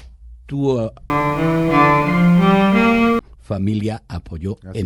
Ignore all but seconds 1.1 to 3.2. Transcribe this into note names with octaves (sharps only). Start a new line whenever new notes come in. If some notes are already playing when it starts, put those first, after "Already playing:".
Already playing: D3
E3
D3
F3
G3
A#3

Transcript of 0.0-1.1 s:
tu uh,